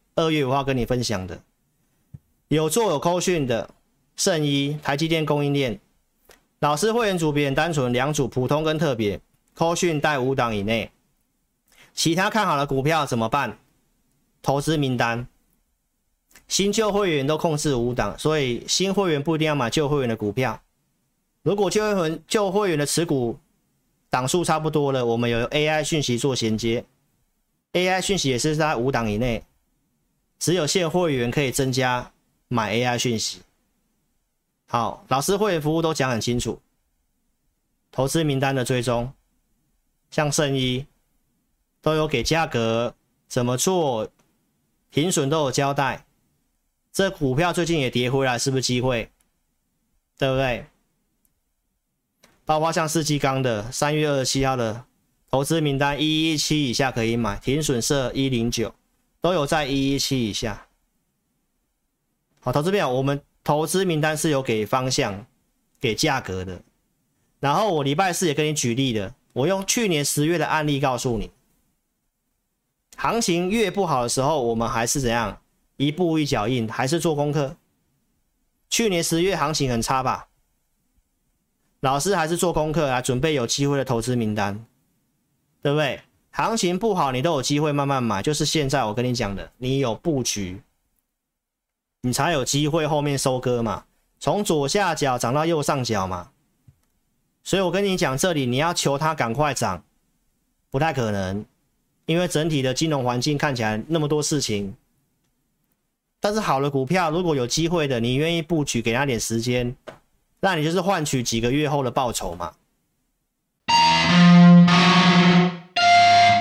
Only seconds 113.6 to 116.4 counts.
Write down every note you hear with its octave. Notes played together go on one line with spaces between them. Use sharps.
E2 A#5
F3
F3 F#3
G#2 F5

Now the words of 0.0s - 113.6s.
二月五号跟你分享的，有做有扣讯的圣一、台积电供应链。老师会员组别很单纯，两组普通跟特别，扣讯带五档以内，其他看好的股票怎么办？投资名单，新旧会员都控制五档，所以新会员不一定要买旧会员的股票。如果旧会员旧会员的持股 档数差不多了，我们有 AI 讯息做衔接，AI 讯息也是在五档以内，只有现会员可以增加 买 AI 讯息。好，老师会员服务都讲很清楚，投资名单的追踪，像圣一都有给价格，怎么做，停损都有交代。这股票最近也跌回来，是不是机会？对不对？包括像世纪钢的三月二十七号的投资名单，一一七以下可以买，停损设一零九，都有在一一七以下。好，投资票我们。投资名单是有给方向、给价格的，然后我礼拜四也跟你举例的，我用去年十月的案例告诉你，行情越不好的时候，我们还是怎样一步一脚印，还是做功课。去年十月行情很差吧？老师还是做功课啊，准备有机会的投资名单，对不对？行情不好，你都有机会慢慢买，就是现在我跟你讲的，你有布局。你才有机会后面收割嘛，从左下角涨到右上角嘛，所以我跟你讲，这里你要求它赶快涨，不太可能，因为整体的金融环境看起来那么多事情，但是好的股票，如果有机会的，你愿意布局，给他点时间，那你就是换取几个月后的报酬嘛，